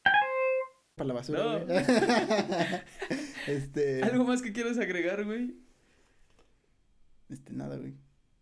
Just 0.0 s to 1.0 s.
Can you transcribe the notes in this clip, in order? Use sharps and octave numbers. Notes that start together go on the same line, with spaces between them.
G5
G#5
C5